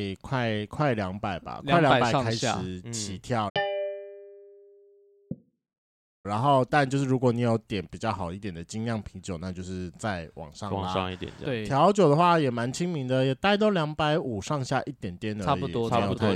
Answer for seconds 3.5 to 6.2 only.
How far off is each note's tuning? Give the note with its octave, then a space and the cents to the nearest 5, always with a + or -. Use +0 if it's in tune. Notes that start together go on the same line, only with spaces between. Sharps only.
G4 +45 D5 +20